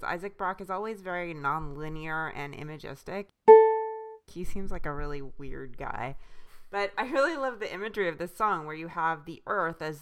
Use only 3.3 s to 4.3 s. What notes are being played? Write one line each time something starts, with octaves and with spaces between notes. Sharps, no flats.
A4